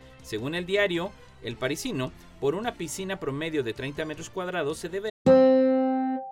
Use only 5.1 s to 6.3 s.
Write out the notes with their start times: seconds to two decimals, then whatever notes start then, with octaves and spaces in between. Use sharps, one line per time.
5.26 C4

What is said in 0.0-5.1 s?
Según el diario El Parisino, por una piscina promedio de 30 metros cuadrados se debe